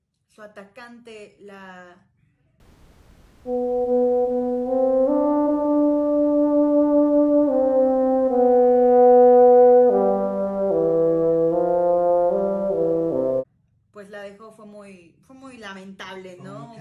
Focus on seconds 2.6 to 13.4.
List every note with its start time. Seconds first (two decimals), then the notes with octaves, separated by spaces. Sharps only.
3.46 B3
3.86 B3
4.27 B3
4.68 C4
5.08 D4
5.48 D4
7.50 C4
8.30 B3
9.90 G3
10.71 E3
11.52 F3
12.32 G3
12.73 E3
13.12 C3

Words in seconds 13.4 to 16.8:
pues la dejó fue muy fue muy lamentable, ¿no?